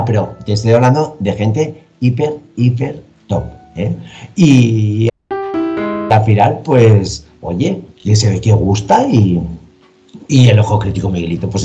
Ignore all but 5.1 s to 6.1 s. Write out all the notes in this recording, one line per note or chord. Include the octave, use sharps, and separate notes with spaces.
G4
E4
G#3